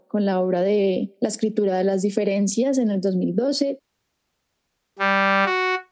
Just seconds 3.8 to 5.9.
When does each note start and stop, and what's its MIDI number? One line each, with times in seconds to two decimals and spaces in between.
4.99 5.45 55
5.46 5.75 66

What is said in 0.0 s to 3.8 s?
con la obra de La escritura de las diferencias en el 2012.